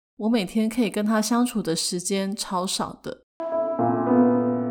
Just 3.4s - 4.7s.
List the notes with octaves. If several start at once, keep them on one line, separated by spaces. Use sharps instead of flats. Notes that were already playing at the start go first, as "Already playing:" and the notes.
Already playing: E4
E4
A#2
B3